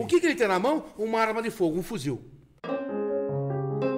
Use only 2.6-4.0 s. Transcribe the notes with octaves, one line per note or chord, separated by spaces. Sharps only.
A#3
C4 C#4
G#3
C#4
C#3
G4
G#3
C4